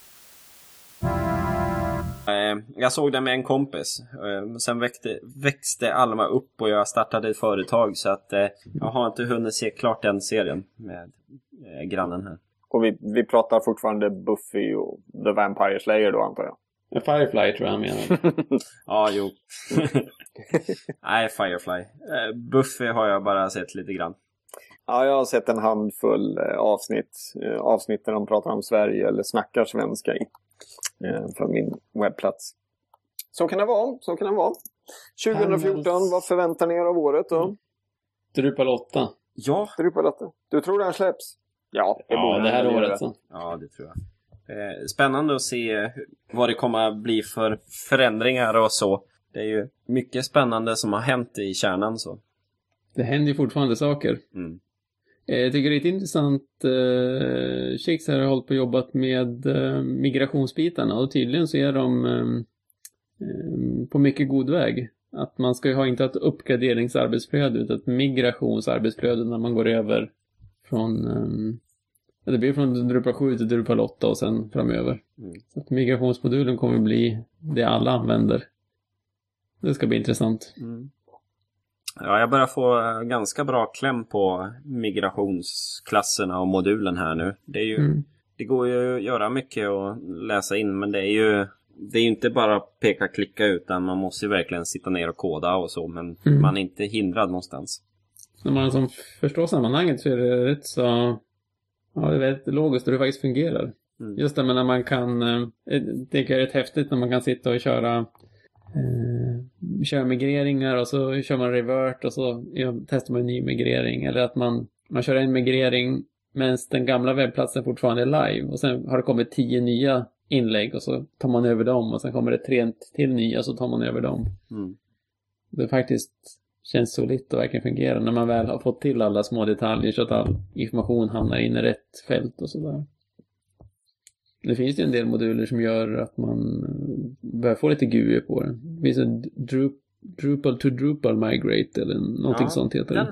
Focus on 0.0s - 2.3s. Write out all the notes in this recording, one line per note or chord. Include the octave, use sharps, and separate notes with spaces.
E1 C2 F2 G3 E4 F4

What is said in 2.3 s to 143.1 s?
Eh, jag såg den med en kompis. Eh, sen växte, växte Alma upp och jag startade ett företag så att eh, jag har inte hunnit se klart den serien med eh, grannen här. Och vi, vi pratar fortfarande Buffy och The Vampire Slayer då antar jag? Firefly tror jag han menar. Ja, jo. Nej, Firefly. Eh, Buffy har jag bara sett lite grann. Ja, jag har sett en handfull eh, avsnitt. Eh, avsnitt där de pratar om Sverige eller snackar svenska i. Eh, för min webbplats. Så kan det vara. Så kan det vara. 2014, vad förväntar ni er av året då? Drupal 8. Ja, Drupalotta. Du tror den släpps? Ja, Ja, borde det här året så. ja det tror jag. Eh, Spännande att se vad det kommer att bli för förändringar och så. Det är ju mycket spännande som har hänt i kärnan så. Det händer ju fortfarande saker. Mm. Eh, Jag tycker det är ett intressant... Eh, Shakes har hållit på och jobbat med eh, migrationsbitarna och tydligen så är de eh, eh, på mycket god väg. Att man ska ju ha inte ett uppgraderingsarbetsflöde utan ett migrationsarbetsflöde när man går över från... Eh, ja, det blir från Drupal 7 till Drupal 8 och sen framöver. Mm. Så att migrationsmodulen kommer bli det alla använder. Det ska bli intressant. Ja, jag börjar få eh, ganska bra kläm på migrationsklasserna och modulen här nu. Det, är ju, Mm. det går ju att göra mycket och läsa in, men det är ju det är ju inte bara peka klicka utan man måste ju verkligen sitta ner och koda och så, men Mm. man är inte hindrad någonstans. När man som förstår sammanhanget så är det rätt så... Ja, det är logiskt hur det faktiskt fungerar. Mm. Just det, men när man kan... eh, Det är rätt häftigt när man kan sitta och köra... Eh, köra migreringar och så kör man revert och så ja, testar man en ny migrering. Eller att man, man kör en migrering medan den gamla webbplatsen fortfarande är live. Och sen har det kommit tio nya inlägg och så tar man över dem. Och sen kommer det tre till nya och så tar man över dem. Mm. Det faktiskt känns solitt och verkligen fungerar när man väl har fått till alla små detaljer så att all information hamnar in i rätt fält och sådär. Det finns ju en del moduler som gör att man eh, börjar få lite GUI på det. Det finns en Dru- Drupal to Drupal Migrate eller någonting Ja, sånt heter Den det.